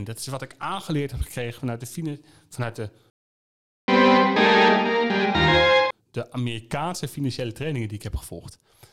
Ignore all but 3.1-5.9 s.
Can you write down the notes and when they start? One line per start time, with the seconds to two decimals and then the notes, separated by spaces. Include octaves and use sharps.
3.88 G3 B3 C4
4.36 G3 A3 A#3 D#4 G#4
4.85 A#3
5.10 G3 G#3
5.35 D#2 F4 A#5
5.48 C5 G#5